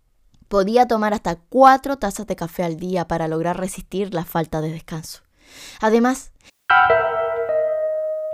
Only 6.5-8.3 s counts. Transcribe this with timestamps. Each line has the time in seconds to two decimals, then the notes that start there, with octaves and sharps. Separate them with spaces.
6.70 F#5 G5 B5 E6 F6 G6
6.90 A#4 E5
7.49 D#5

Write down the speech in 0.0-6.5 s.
Podía tomar hasta cuatro tazas de café al día para lograr resistir la falta de descanso. Además,